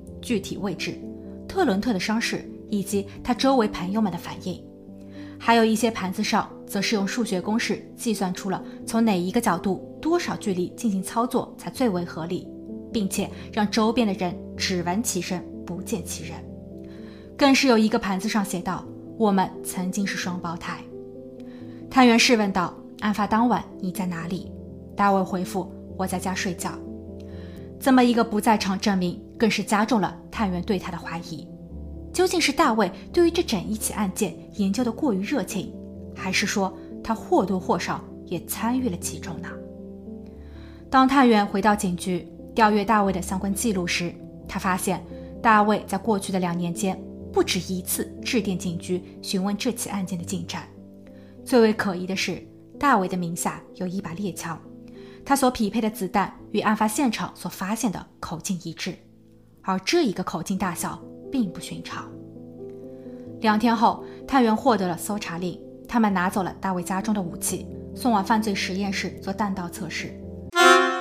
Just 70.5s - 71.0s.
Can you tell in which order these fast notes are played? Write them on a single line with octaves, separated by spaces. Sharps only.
F4 F#4 C4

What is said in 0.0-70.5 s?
具体位置、特伦特的伤势以及他周围朋友们的反应，还有一些盘子上则是用数学公式计算出了从哪一个角度、多少距离进行操作才最为合理，并且让周边的人只闻其声不见其人。更是有一个盘子上写道：“我们曾经是双胞胎。”探员试问道：“案发当晚你在哪里？”大卫回复：“我在家睡觉。”这么一个不在场证明，更是加重了探员对他的怀疑。究竟是大卫对于这整一起案件研究的过于热情，还是说他或多或少也参与了其中呢？当探员回到警局调阅大卫的相关记录时，他发现大卫在过去的两年间不止一次致电警局询问这起案件的进展。最为可疑的是，大卫的名下有一把猎枪。他所匹配的子弹与案发现场所发现的口径一致，而这一个口径大小并不寻常。两天后，探员获得了搜查令，他们拿走了大卫家中的武器，送往犯罪实验室做弹道测试，